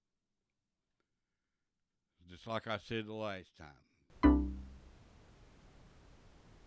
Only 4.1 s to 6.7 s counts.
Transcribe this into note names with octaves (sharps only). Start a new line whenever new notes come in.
C2 D4 B5